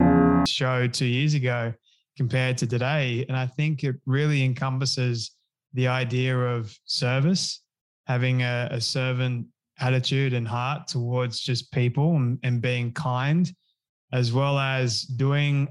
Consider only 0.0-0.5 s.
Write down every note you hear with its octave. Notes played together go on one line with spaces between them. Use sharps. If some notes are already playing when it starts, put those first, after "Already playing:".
Already playing: E2 C#3 F3